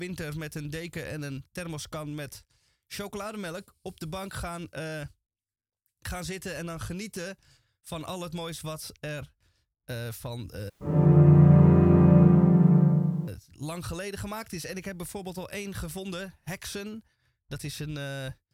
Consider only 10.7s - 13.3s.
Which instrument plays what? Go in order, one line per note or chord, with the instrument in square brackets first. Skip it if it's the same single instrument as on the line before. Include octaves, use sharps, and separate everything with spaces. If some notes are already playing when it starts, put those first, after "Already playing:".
[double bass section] F2 D3 D#3 F3 G3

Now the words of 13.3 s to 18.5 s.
lang geleden gemaakt is. En ik heb bijvoorbeeld al één gevonden, Hexen. Dat is een